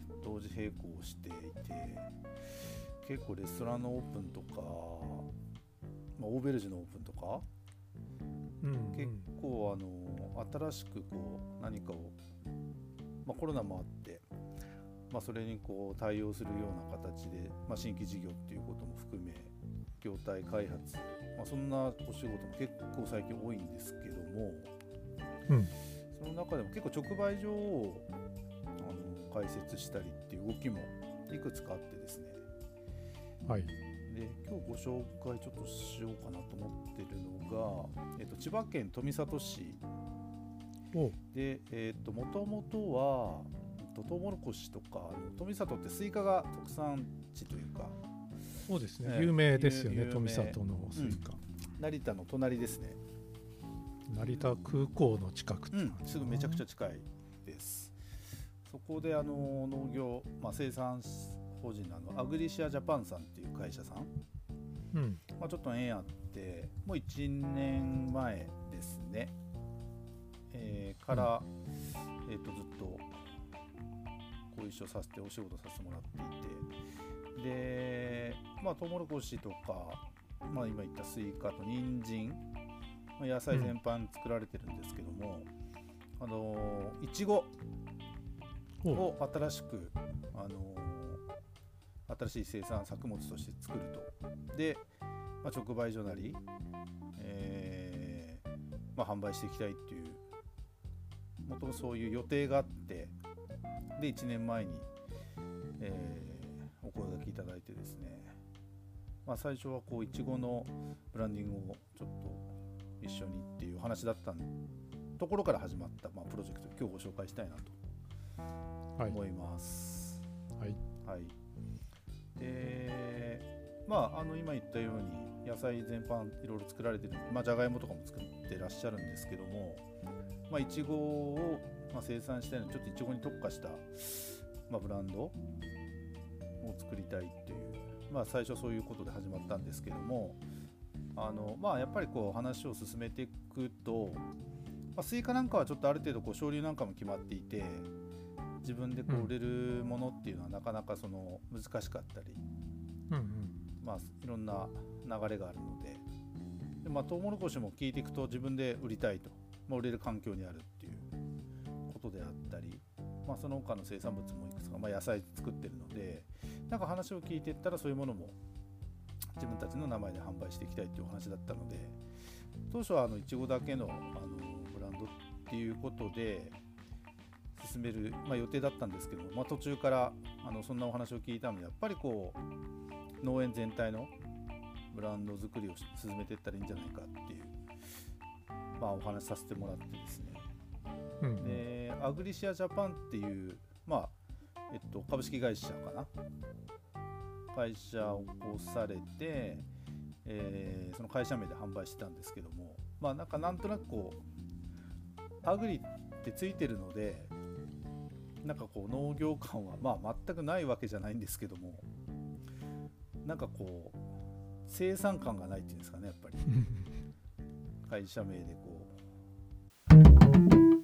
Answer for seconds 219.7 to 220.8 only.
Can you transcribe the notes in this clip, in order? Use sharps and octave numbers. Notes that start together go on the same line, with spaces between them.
D#3
C#2
C#3
F3
E4